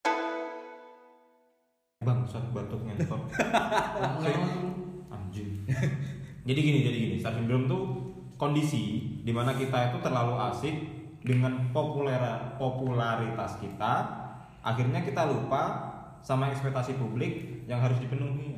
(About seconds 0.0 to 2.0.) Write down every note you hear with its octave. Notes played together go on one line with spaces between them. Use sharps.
B3 E4 A4 B4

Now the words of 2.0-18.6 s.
bangsat batuk ngentot. Anjing. Jadi gini jadi gini star syndrome tuh kondisi di mana kita itu terlalu asik dengan populera popularitas kita akhirnya kita lupa sama ekspektasi publik yang harus dipenuhi